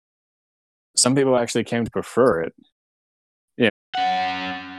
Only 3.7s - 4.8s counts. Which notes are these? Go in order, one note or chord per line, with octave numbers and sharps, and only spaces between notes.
C#4 F#5